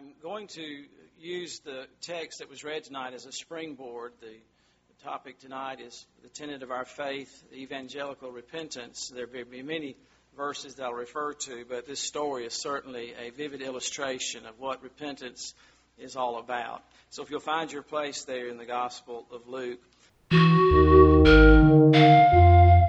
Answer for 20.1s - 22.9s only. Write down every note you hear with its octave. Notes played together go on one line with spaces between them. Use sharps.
E3 F#4
D#2 D#3
G#1 A#4
D3
F5
F2 F4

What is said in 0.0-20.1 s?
I'm going to use the text that was read tonight as a springboard. The, the topic tonight is the tenet of our faith, evangelical repentance. There will be many verses that I'll refer to, but this story is certainly a vivid illustration of what repentance is all about. So if you'll find your place there in the Gospel of Luke,